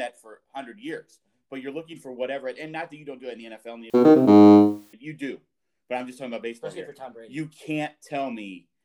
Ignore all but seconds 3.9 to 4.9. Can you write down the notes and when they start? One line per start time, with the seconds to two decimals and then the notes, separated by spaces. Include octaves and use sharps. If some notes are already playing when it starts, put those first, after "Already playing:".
3.94 B2
4.05 D#3
4.16 C3
4.27 G#2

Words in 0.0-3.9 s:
that for hundred years. But you're looking for whatever, and not that you don't do it in the NFL,